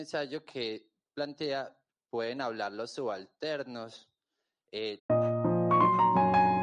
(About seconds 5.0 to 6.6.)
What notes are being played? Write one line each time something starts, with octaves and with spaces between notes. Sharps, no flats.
A#2 D#5
F3
C#6
F#3 C6
A#5
F#2 G#5
G#5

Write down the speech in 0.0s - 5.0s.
ensayo que plantea, pueden hablar los subalternos. Eh,